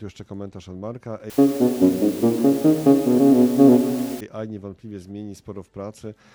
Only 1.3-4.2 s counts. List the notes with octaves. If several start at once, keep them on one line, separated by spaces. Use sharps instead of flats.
C#3
B2
F#2
G#2
A#2
C#3
D#3
C#3
B2
C#3
B2
C#3
B2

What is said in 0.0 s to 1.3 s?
Tu jeszcze komentarz od Marka.